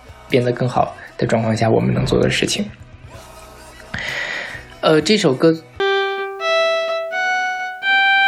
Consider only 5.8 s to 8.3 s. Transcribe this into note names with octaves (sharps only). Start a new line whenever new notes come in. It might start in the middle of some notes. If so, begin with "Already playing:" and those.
Already playing: G4
E5
F#5
G5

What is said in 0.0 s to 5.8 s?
变得更好的状况下，我们能做的事情。呃，这首歌。